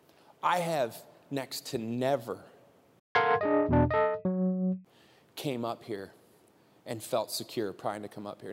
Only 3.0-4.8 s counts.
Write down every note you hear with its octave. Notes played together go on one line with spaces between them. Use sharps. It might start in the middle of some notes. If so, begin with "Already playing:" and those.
A4 A#4 F5 F#5 C6 G#6
D4 G#4 D#5
E2 B2 D4
A4 D#5
F#3